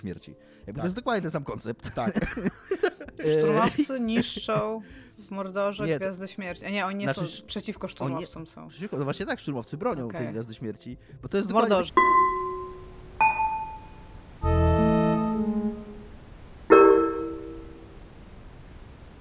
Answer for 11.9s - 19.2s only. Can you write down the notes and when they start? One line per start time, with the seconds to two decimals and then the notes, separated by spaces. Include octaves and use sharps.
11.97 F#4
13.21 A5
14.43 E1 E3 A4 D#5
14.78 A3
15.33 G#3
16.70 E4 G4 A#4 D5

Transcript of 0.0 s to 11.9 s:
Śmierci. Jakby tak. To jest dokładnie ten sam koncept. Tak. Szturmowcy niszczą w Mordorze nie, Gwiazdy Śmierci. A nie, oni nie znaczy, są przeciwko szturmowcom są. Przeciwko, no właśnie tak, szturmowcy bronią okay. tej Gwiazdy Śmierci, bo to jest w dokładnie Mordorze.